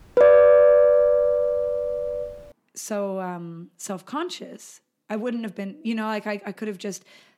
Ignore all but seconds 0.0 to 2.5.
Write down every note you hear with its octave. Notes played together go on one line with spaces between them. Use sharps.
B4 D5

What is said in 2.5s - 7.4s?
so um, self conscious, I wouldn't have been. You know, like I, I could have just.